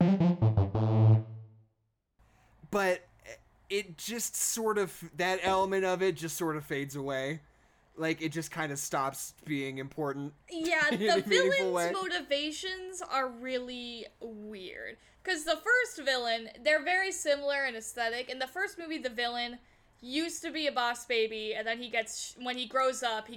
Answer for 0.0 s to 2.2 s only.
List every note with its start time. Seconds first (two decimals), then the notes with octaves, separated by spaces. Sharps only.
0.01 F3
0.08 G3
0.20 E3
0.24 F3
0.42 A2
0.57 G2
0.75 A2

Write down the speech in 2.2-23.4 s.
But it just sort of that element of it just sort of fades away like it just kind of stops being important Yeah, the villain's way. motivations are really weird. Because the first villain, they're very similar in aesthetic. In the first movie, the villain used to be a boss baby, and then he gets, when he grows up, he